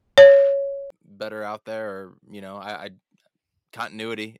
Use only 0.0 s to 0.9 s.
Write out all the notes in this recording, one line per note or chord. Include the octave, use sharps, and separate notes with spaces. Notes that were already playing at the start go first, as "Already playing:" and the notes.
C#5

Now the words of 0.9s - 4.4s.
better out there, or you know, I, I continuity.